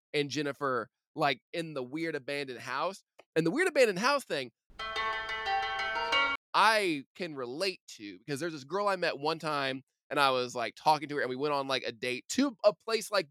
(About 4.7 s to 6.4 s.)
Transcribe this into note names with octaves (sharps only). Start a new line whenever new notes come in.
A3
A3
A3
A3
G4
A3
A3
A#4
C#4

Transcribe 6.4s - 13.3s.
I can relate to because there's this girl I met one time and I was like talking to her and we went on like a date to a place like